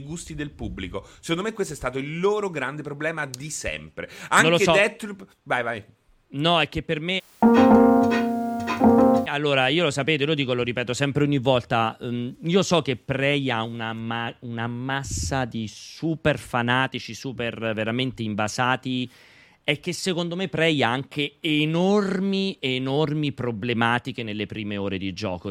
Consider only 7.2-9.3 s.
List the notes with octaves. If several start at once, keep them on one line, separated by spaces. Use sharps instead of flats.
A#3
C4
A#3
C4
A#3
C4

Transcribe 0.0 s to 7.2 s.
gusti del pubblico. Secondo me questo è stato il loro grande problema di sempre. Anche lo so. Deathloop... Vai, vai. No, è che per me,